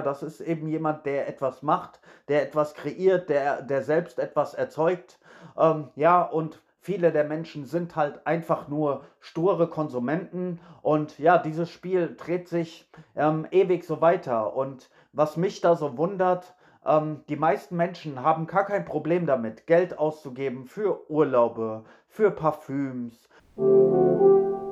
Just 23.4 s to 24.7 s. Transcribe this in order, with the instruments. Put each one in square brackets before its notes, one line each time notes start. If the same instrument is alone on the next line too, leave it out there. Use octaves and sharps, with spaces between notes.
[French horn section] D3 F3 A3 C4 G4
F#4
G4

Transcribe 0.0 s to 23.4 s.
Das ist eben jemand, der etwas macht, der etwas kreiert, der, der selbst etwas erzeugt. Ähm, ja, und viele der Menschen sind halt einfach nur sture Konsumenten. Und ja, dieses Spiel dreht sich ähm, ewig so weiter. Und was mich da so wundert, ähm, die meisten Menschen haben gar kein Problem damit, Geld auszugeben für Urlaube, für Parfüms,